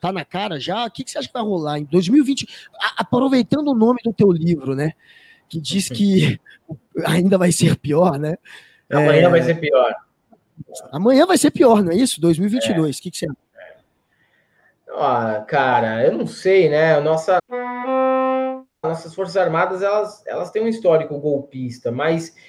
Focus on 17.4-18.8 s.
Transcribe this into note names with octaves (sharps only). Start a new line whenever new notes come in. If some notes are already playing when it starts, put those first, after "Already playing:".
B3
C4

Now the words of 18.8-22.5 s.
nossas Forças Armadas elas, elas têm um histórico golpista, mas